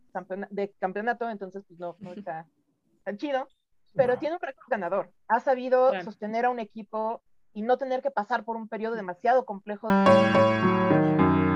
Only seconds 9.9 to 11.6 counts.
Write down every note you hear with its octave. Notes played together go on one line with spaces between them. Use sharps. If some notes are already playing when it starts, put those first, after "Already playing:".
Already playing: G3
A2 C#5
A2 C#5
F#3
D#3
F#2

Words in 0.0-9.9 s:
de campeonato, entonces pues no, no está tan chido, pero tiene un récord ganador. Ha sabido sostener a un equipo y no tener que pasar por un periodo demasiado complejo